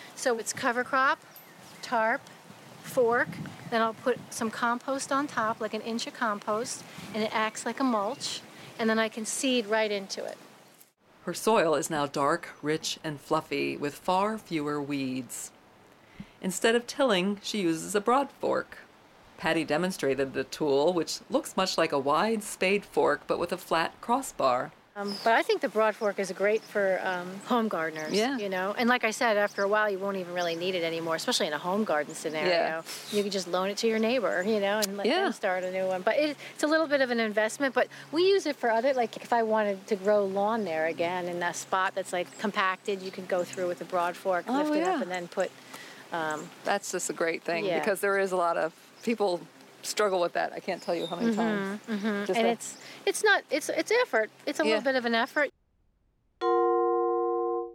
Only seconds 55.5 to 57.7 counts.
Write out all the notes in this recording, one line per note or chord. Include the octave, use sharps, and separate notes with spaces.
F4 A#4 F#5 C6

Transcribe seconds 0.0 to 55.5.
So it's cover crop, tarp, fork, then I'll put some compost on top, like an inch of compost, and it acts like a mulch, and then I can seed right into it. Her soil is now dark, rich, and fluffy with far fewer weeds. Instead of tilling, she uses a broad fork. Patty demonstrated the tool, which looks much like a wide spade fork but with a flat crossbar. Um, but I think the broad fork is great for um, home gardeners. Yeah. You know, and like I said, after a while, you won't even really need it anymore, especially in a home garden scenario. Yeah. You can just loan it to your neighbor, you know, and let Yeah. them start a new one. But it, it's a little bit of an investment. But we use it for other, like if I wanted to grow lawn there again in a spot that's like compacted, you could go through with the broad fork, Oh, lift it up, and then put. That's just a great thing Yeah. because there is a lot of people struggle with that. I can't tell you how many times. Mm-hmm, and a- it's it's not it's it's effort. It's a Yeah. little bit of an effort.